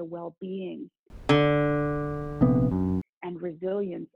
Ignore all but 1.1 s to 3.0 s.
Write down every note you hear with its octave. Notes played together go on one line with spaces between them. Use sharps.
D3
A#1 C3 B3
F#2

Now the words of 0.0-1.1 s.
well-being